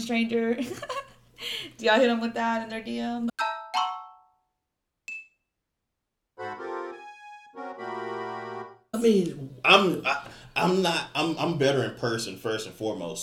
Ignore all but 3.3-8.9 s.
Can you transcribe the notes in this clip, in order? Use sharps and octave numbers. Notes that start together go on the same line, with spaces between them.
E5 A5 A#5 E6 G6
F#5 A5 A#5 C6 C#6 E6
E7
G#2 F#4 A4 C5 F#5 B5
C4 F4 G4 A4 A#4
G#5
F#3 C4 C#4 F#4 A#4
A#2 A3 F#4 G4 A#4 B5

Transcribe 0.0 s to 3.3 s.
stranger? Do y'all hit them with that in their DMs?